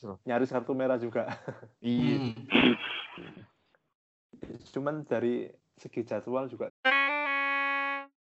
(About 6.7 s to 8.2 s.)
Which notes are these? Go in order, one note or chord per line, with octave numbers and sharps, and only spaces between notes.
C4
C#4
D4
C#4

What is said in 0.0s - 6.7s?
loh. nyaris kartu merah juga. Iya. Hmm. cuman dari segi jadwal juga